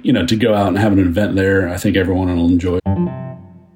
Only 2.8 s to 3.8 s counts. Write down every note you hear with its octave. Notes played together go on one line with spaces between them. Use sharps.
G2
F3
C3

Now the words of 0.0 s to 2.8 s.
you know, to go out and have an event there, I think everyone will enjoy